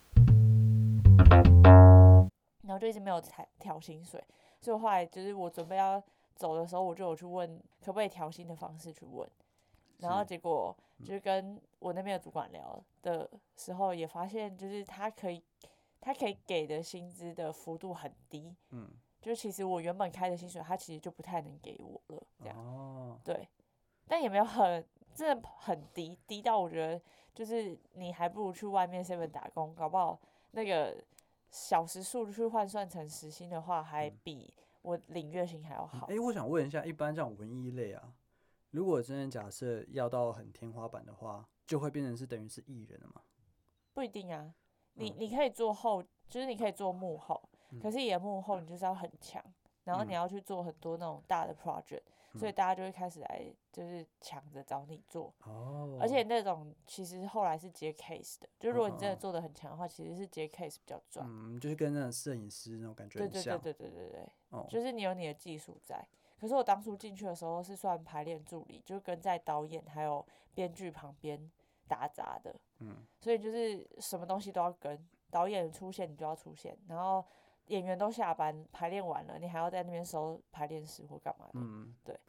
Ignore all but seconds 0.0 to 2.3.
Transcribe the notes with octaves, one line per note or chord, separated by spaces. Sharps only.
A#2
A2
G2
F#2
E2
F2
F2
F#2